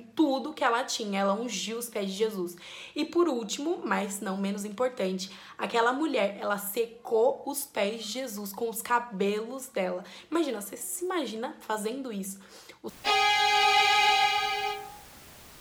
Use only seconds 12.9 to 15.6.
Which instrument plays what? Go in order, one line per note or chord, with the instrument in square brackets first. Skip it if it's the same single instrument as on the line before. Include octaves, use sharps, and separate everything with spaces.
[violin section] G#4 G5